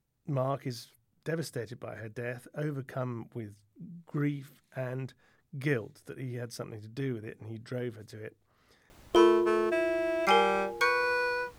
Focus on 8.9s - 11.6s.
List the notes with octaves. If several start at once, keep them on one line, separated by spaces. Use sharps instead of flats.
A3 F4 A#4 B5
A3
E4
G3 A#4 G#5 C7
B4 C#6 G6 C#7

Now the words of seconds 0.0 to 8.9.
Mark is devastated by her death, overcome with grief and guilt that he had something to do with it and he drove her to it.